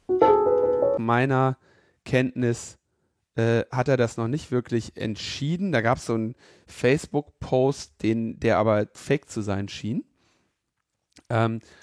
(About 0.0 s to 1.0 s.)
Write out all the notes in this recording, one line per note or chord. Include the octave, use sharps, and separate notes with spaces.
F#4
A4
G#4
B4
B4
C#5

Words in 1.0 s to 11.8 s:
meiner Kenntnis äh, hat er das noch nicht wirklich entschieden. Da gab es so einen Facebook-Post, der aber fake zu sein schien. Ähm,